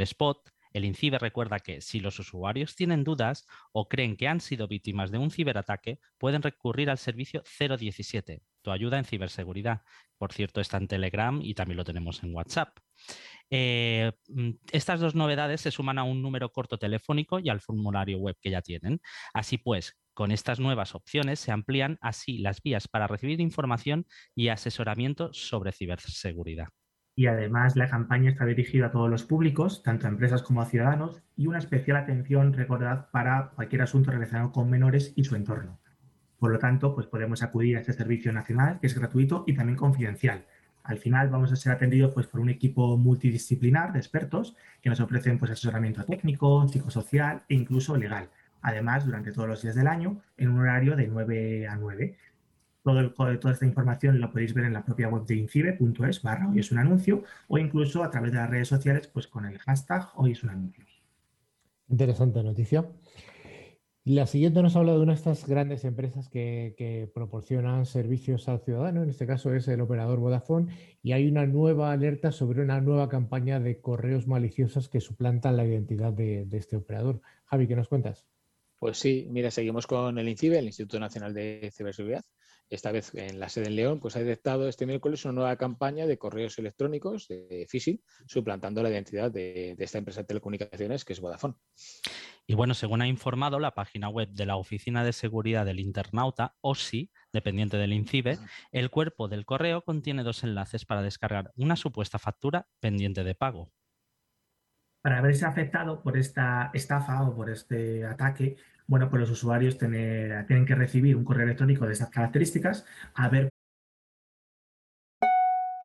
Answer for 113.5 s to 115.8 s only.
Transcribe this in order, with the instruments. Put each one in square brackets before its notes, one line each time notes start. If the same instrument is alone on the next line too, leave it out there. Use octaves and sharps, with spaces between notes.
[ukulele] F#5